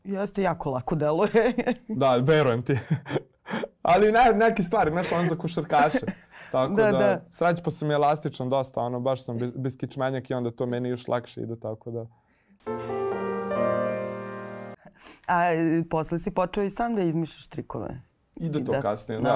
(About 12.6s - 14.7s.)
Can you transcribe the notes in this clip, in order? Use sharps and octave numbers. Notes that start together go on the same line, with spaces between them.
A#2 A4 C5
G4
G3 G4 A#4
D5
A#2 C5 D#5